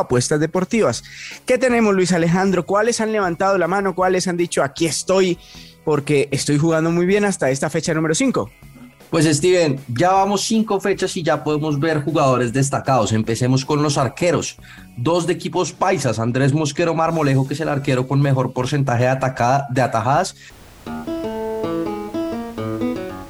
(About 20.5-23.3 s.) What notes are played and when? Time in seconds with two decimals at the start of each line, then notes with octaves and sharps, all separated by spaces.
20.86 D#2
21.07 E4
21.24 A3
21.63 E3
21.86 G#3
22.14 E4
22.32 A#3
22.58 A2
22.81 B3
22.96 F#3
23.09 F#2